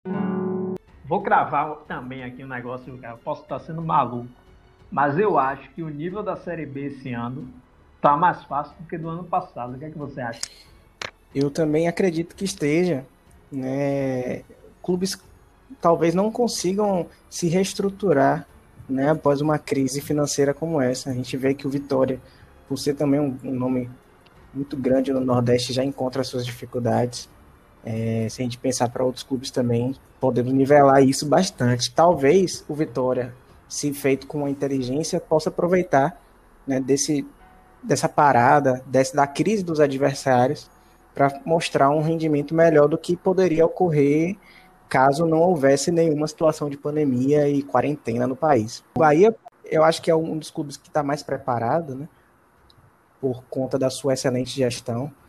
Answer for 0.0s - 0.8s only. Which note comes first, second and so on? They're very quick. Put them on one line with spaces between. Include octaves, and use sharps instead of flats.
F#3 G#3 D3 A2